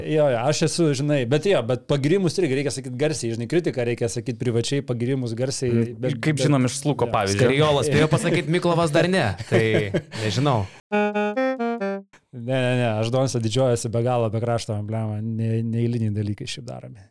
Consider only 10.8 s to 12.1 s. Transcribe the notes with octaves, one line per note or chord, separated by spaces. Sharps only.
G#3
G#3
C4
A#3
G3